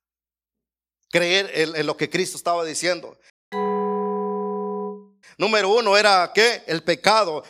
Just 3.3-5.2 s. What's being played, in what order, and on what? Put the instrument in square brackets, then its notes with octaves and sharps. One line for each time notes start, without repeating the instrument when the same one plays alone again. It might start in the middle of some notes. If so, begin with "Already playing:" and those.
[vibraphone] G3 G#4 B4 F#5 B5